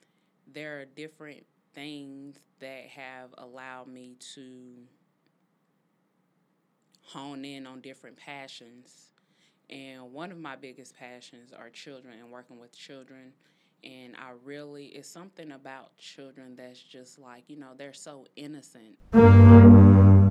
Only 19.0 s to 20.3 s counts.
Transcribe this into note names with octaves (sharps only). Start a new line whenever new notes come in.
G2 A#3